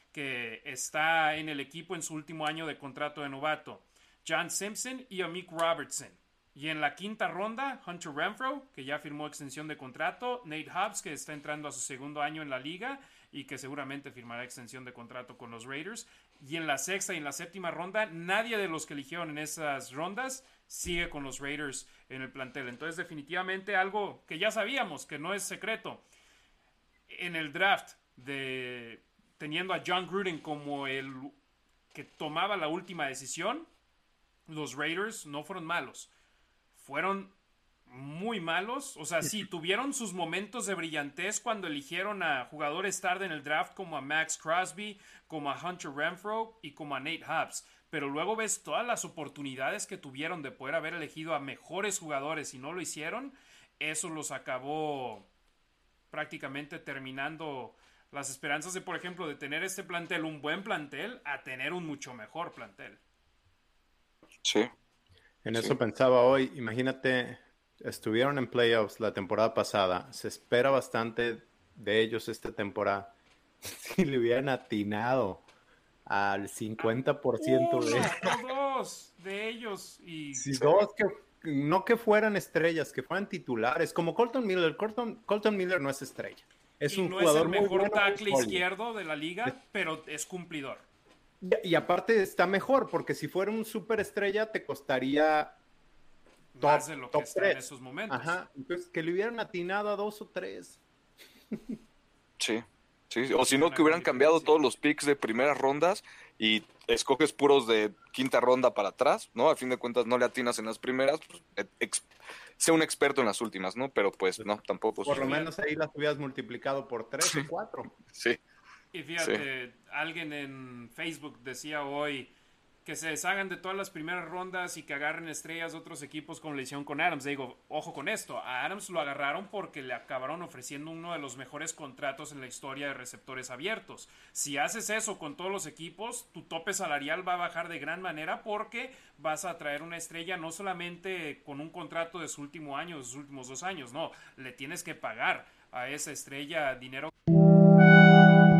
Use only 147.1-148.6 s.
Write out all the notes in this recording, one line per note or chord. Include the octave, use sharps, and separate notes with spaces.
E3 G3
F#5